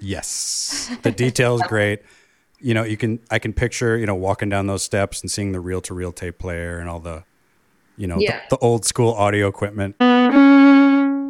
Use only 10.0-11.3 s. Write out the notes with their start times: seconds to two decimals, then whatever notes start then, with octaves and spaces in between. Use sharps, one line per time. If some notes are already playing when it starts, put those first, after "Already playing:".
Already playing: B3
10.33 C#4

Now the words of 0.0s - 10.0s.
yes. The detail is great. You know, you can I can picture you know walking down those steps and seeing the reel to reel tape player and all the you know Yeah. the, the old school audio equipment.